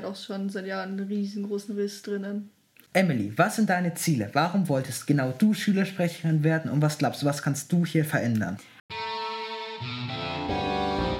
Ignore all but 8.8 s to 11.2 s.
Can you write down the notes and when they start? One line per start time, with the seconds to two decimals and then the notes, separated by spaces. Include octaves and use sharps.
8.91 A3 A#5
9.82 B2
10.08 F2 D3 E5 G5
10.49 D2 G2 G3 C#4 F#5
10.98 A#1 F#2 A#2 D#3 C5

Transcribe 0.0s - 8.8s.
auch schon seit Jahren einen riesengroßen Riss drinnen. Emily, was sind deine Ziele? Warum wolltest genau du Schülersprecherin werden und was glaubst du, was kannst du hier verändern?